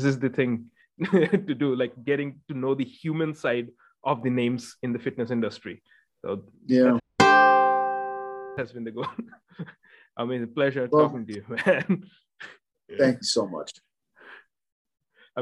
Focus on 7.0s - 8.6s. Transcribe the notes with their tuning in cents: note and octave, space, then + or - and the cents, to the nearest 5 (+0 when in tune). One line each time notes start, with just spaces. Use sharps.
G4 +0 C5 +0